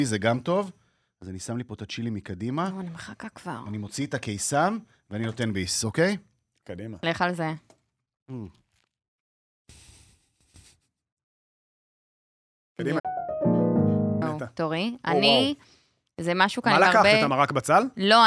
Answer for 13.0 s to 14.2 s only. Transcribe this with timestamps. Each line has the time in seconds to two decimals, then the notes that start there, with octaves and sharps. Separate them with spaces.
13.05 F#5
13.17 F5
13.29 D#5
13.41 A#2 F3 G#3 D#4 D5
13.59 B4
13.75 G#2 D#3 A#3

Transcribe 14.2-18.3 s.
יואו, נטע. תורי. אני, זה משהו כאן מה עם לקחת, הרבה... את המרק בצל? לא,